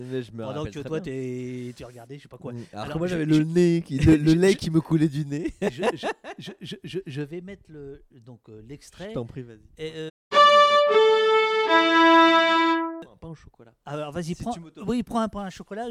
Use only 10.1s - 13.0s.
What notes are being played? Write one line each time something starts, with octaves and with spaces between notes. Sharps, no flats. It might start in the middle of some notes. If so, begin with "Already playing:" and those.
D5
A4
E4